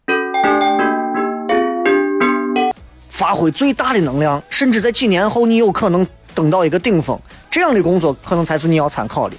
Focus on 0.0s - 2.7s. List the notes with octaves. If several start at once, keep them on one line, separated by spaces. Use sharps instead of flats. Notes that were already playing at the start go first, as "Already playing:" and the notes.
C#4 F#4 A4
G5
A3 D4 G4 G#5
G5
A#3 D4 F#4 A4
A#3 D#4 G4
C4 F4 G#4 F5
D4 G4
B3 D4 G4
A4 F#5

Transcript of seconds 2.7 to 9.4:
发挥最大的能量，甚至在几年后你有可能登到一个顶峰，这样的工作可能才是你要参考的。